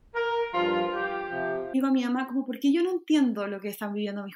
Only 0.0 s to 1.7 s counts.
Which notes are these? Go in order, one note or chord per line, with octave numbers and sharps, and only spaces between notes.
A#4
G2 F3 F4
G4
C3 F3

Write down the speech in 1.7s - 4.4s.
digo a mi mamá como, ¿por qué yo no entiendo lo que están viviendo mis